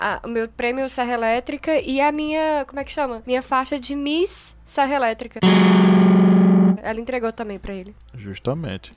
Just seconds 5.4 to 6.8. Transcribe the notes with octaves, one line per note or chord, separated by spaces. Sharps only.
F#3 G#3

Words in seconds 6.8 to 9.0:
Ela entregou também para ele. Justamente.